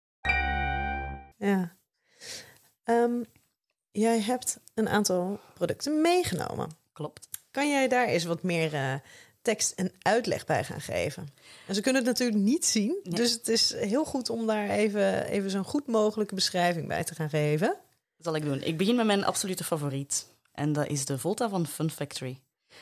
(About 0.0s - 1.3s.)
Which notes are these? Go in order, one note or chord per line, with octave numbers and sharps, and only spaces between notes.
C#2 F#5 G5 A#6 D7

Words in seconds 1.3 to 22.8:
Ja. Ehm, jij hebt een aantal producten meegenomen. Klopt. Kan jij daar eens wat meer eh, tekst en uitleg bij gaan geven. En ze kunnen het natuurlijk niet zien. Dus het is heel goed om daar even, even zo'n goed mogelijke beschrijving bij te gaan geven. Dat zal ik doen. Ik begin met mijn absolute favoriet. En dat is de Volta van Fun Factory.